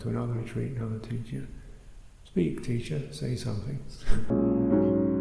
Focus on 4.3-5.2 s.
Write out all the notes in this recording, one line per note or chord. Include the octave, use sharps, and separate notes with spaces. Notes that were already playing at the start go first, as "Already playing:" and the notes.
Already playing: B1 A#2 G#3 C#4
G#2 F#3 C#4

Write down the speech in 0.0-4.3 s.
to another retreat, another teacher. Speak, teacher. Say something.